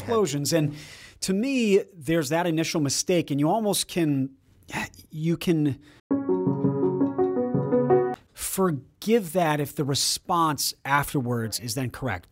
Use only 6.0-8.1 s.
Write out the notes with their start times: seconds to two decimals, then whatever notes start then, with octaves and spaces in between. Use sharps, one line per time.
6.11 C#4
6.29 F#3
6.46 C#3
6.64 C#3
6.82 F#3
7.00 C#4
7.18 F#4
7.36 B3
7.54 C#3
7.72 B3
7.90 F#4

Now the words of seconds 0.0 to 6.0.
explosions. And to me, there's that initial mistake, and you almost can you can